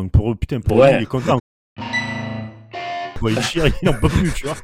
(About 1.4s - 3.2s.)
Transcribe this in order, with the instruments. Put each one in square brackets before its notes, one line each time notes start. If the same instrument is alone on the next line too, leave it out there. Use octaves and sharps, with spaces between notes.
[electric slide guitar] A2 B3 A#5
[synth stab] B6
[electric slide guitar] F#4 F5 G5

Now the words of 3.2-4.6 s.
Quoi. Il chire, il n'en peut plus, tu vois.